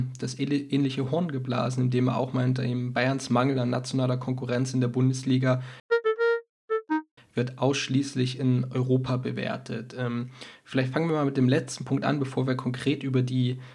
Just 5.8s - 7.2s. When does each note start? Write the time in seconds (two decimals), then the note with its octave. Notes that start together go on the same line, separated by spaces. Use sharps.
5.92 A#4
6.06 A4
6.19 A#4
6.70 A4
6.91 D#4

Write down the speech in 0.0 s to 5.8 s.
das ähnliche Horn geblasen, indem er auch meinte, Bayerns Mangel an nationaler Konkurrenz in der Bundesliga